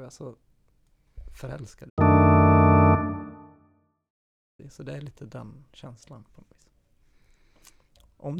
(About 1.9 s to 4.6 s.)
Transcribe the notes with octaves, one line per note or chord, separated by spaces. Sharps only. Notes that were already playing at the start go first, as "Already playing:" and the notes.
F#2 D#3 A3 D4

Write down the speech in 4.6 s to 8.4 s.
i. Så det är lite den känslan på något vis. Om